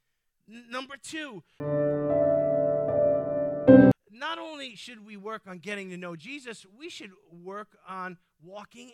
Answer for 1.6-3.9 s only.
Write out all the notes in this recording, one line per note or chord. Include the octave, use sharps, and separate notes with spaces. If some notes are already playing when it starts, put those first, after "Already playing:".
Already playing: D3 D5
E5
D5
C3 G3 C4 C5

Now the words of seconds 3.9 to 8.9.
not only should we work on getting to know Jesus, we should work on walking